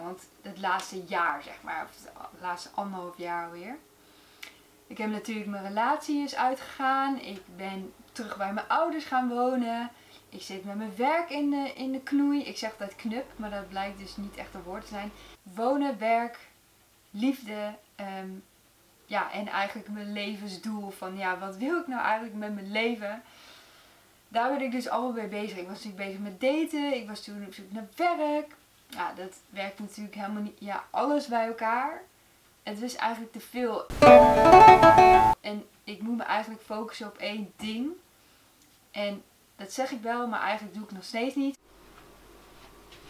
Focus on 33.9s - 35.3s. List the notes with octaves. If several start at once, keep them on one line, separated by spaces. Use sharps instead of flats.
D4
A3 B3
D3
A3
E4
D3 F#4
A4
A3 F#4
A2 E4
A3 F#4
A2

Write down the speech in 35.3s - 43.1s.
En ik moet me eigenlijk focussen op één ding. En dat zeg ik wel, maar eigenlijk doe ik nog steeds niet.